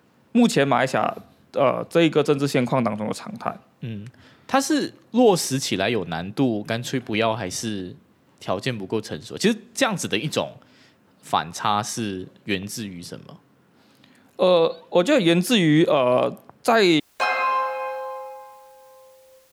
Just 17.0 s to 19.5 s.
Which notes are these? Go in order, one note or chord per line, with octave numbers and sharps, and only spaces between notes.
C5 G#5 C6 E6